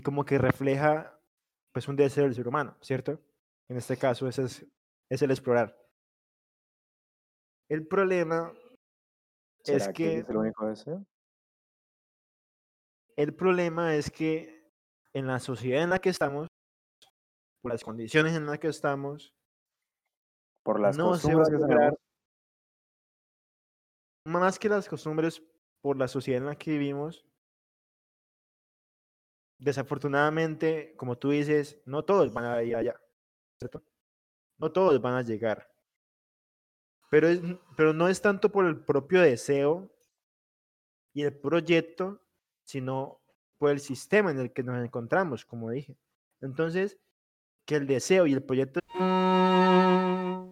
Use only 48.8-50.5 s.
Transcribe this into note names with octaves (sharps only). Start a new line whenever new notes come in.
F#3 A#5